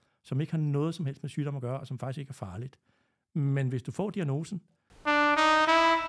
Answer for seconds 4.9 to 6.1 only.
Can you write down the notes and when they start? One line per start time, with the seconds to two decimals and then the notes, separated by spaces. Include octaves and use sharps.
5.06 D4
5.36 D#4
5.67 E4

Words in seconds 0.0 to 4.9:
som ikke har noget som helst med sygdom at gøre, og som faktisk ikke er farligt. Men hvis du får diagnosen,